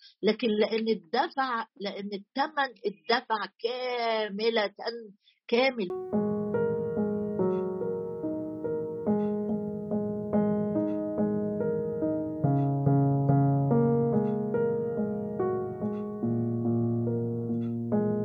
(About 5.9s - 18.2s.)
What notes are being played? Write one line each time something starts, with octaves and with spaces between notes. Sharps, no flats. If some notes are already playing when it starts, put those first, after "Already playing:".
Already playing: F#4
G#3
A#4
G#3
F#3
A#4
D#4
A#4
G#3
G#3
G#3
G#3
D#4
G#3
A#4
D#4
C#3
C#3
C#3
A#3
G#3
A#4
G#3
F#4
G#3
A#2
A#2
A#4
A#2
G#3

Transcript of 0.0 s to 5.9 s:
لكن لأن الدفع لأن الثمن الدفع كاملة كامل